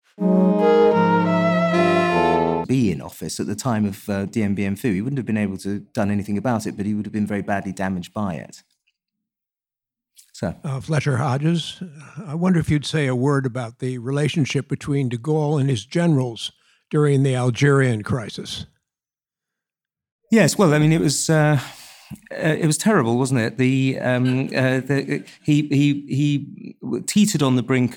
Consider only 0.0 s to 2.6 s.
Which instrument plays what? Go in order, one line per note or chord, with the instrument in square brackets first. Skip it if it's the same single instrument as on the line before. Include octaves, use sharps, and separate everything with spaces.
[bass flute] F#3 [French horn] G#3 [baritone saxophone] D#4
[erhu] G#4 [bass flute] A#4
[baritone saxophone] G#2 [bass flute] F3 [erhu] A#4
[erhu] E5
[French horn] G2 [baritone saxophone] F4
[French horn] E2 [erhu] A4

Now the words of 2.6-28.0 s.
be in office at the time of uh, Dien Bien Phu. He wouldn't have been able to done anything about it, but he would have been very badly damaged by it. So, uh, Fletcher Hodges, I wonder if you'd say a word about the relationship between de Gaulle and his generals during the Algerian crisis. Yes, well, I mean, it was. Uh, uh, it was terrible, wasn't it? The, um, uh, the, he he he teetered on the brink